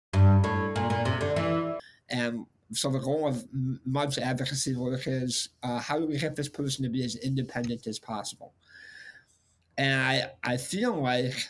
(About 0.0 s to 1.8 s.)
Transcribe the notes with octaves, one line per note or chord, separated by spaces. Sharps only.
G2
A2
A#2
A#2
C3
D3
E3